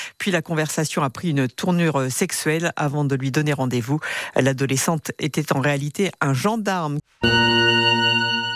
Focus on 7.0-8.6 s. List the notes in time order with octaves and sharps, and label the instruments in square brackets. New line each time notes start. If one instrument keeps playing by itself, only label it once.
[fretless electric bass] A#2 [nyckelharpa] A#5 [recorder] F#6 [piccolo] F7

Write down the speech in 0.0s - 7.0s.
puis la conversation a pris une tournure euh, sexuelle avant de lui donner rendez-vous. L'adolescente était en réalité un gendarme